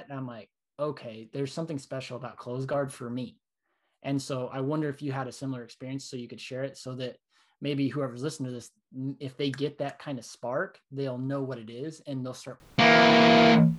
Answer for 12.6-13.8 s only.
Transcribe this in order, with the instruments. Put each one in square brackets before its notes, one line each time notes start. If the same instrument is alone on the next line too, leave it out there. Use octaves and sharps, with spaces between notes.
[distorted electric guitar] E3 A#3